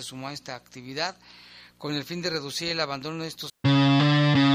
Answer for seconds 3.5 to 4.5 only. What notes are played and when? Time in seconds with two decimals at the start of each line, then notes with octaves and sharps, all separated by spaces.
3.65 C#3
4.00 D3
4.35 C#3